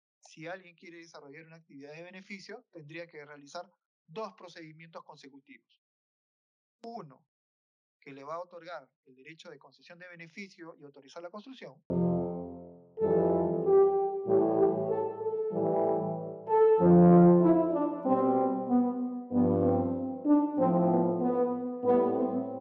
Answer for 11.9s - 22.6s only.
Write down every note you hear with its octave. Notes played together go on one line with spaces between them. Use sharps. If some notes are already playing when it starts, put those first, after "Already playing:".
Already playing: F2 C3 F3
F2 E3 G3 A4
G4
A2 E3 G3 G4
G4
A4
A4
A2 E3 G3
A4
F2 D3 F3
F4
E4
D4
B2 G3 C4
B3
G2 F3 B3
C4
D4
A2 F3 C4
B3
B3
A2 B3
G3
C4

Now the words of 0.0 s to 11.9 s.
si alguien quiere desarrollar una actividad de beneficio, tendría que realizar dos procedimientos consecutivos. Uno, que le va a otorgar el derecho de concesión de beneficio y autorizar la construcción,